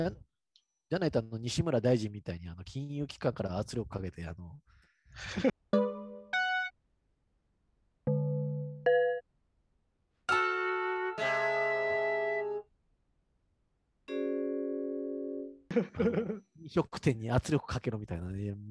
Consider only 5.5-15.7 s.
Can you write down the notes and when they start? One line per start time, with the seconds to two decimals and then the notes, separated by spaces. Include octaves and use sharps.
5.73 G#3 B4 D5
6.33 F#5
8.07 D3
8.86 B4
10.29 F#4 A4 F#5 A5 E6 F6
11.18 C3 G#3 E5
14.08 C#4 F#4 G#4 C5 D5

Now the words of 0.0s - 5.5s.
ゃじゃないとあの西村大臣みたいにあの金融機関から圧力かけて、あの